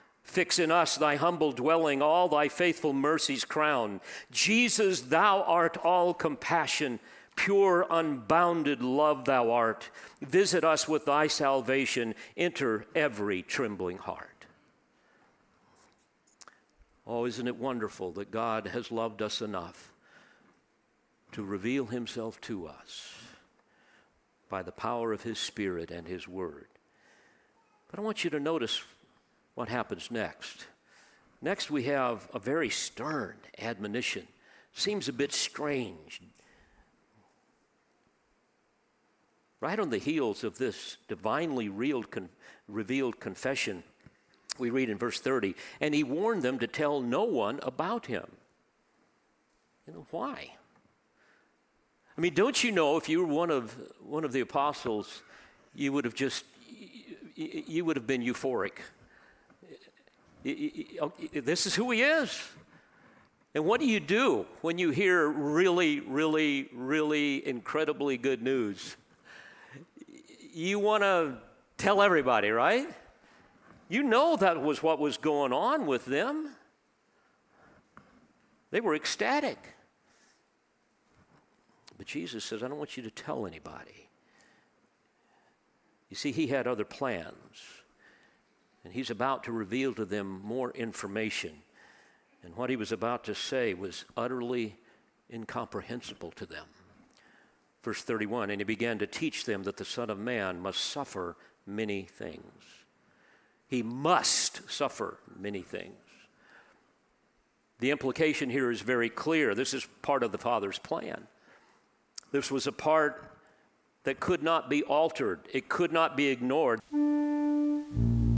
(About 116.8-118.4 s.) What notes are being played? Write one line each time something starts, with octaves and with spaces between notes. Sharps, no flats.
D4
A#1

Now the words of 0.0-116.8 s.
Fix in us thy humble dwelling, all thy faithful mercies crown. Jesus, thou art all compassion, pure, unbounded love thou art. Visit us with thy salvation, enter every trembling heart. Oh, isn't it wonderful that God has loved us enough to reveal himself to us by the power of his Spirit and his Word? But I want you to notice what happens next. Next, we have a very stern admonition. Seems a bit strange. Right on the heels of this divinely revealed confession, we read in verse 30, and he warned them to tell no one about him. You know, why? I mean, don't you know if you were one of, one of the apostles, you would have just you would have been euphoric. Oh, this is who he is. And what do you do when you hear really, really, really incredibly good news? You want to tell everybody, right? You know that was what was going on with them. They were ecstatic. But Jesus says, I don't want you to tell anybody. You see, he had other plans, and he's about to reveal to them more information. And what he was about to say was utterly incomprehensible to them. Verse 31 And he began to teach them that the Son of Man must suffer many things. He must suffer many things. The implication here is very clear. This is part of the Father's plan. This was a part that could not be altered. It could not be ignored.